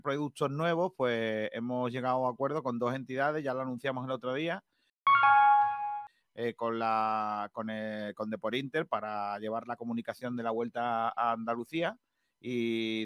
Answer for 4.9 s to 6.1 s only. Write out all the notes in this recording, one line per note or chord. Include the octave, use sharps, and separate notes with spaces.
C#6
F6
G#5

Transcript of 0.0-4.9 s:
productos nuevos, pues hemos llegado a acuerdo con dos entidades, ya lo anunciamos el otro día,